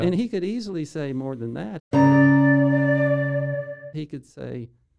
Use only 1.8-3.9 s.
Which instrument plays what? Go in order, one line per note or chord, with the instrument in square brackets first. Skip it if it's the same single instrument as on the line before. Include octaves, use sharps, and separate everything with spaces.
[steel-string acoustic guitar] C#3 A#5 [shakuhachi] D5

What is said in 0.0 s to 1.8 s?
And he could easily say more than that.